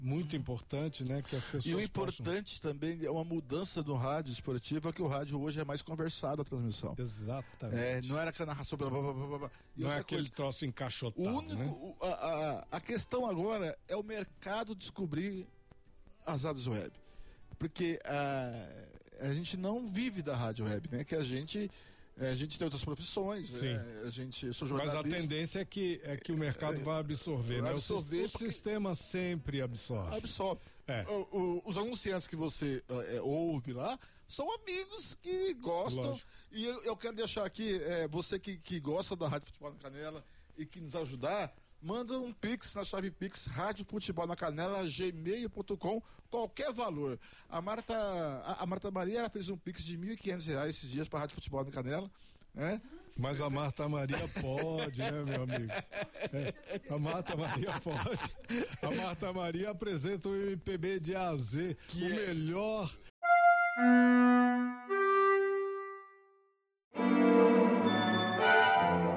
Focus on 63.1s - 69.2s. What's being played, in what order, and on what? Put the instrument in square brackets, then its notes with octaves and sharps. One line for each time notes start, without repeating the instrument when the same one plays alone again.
[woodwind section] F5
B3
G4
[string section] G3 A#3 B3 D4 E4
A2 F#3 A6
A4 D#5 F5 G5 B5 F#6
F2 E3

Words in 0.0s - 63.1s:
Muito importante, né? Que as pessoas E o possam- importante também é uma mudança do rádio esportivo, é que o rádio hoje é mais conversado a transmissão. Exatamente. É, não era aquela narração. Blá, blá, blá, blá, blá. Não é aquele coisa, troço encaixotado, o único, né? o- a, a, a questão agora é o mercado descobrir as rádios web. Porque a, a gente não vive da rádio web, né? Que a gente, a gente tem outras profissões, Sim. né? a gente, sou Mas jornalista. a tendência é que, é que o mercado vai absorver, né? O absorver o, porque- sistema sempre absorve. absorve. É. O- o- os anunciantes que você eh, ouve lá são amigos que gostam. Lógico. E eu, eu quero deixar aqui, você que, que gosta da Rádio Futebol na Canela e que nos ajudar, manda um pix na chave pix, Rádio Futebol na Canela, gmail.com, qualquer valor. A Marta, a, a Marta Maria fez um pix de 1.500 reais esses dias para Rádio Futebol na Canela. Né? Mas a Marta Maria pode, né, meu amigo? É, a Marta Maria pode. A Marta Maria apresenta o MPB de A a Z, o melhor